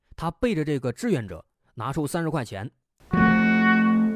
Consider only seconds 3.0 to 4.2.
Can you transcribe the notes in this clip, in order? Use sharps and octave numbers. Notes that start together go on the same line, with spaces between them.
F3 A3 F#4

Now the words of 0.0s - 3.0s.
他背着这个志愿者拿出三十块钱，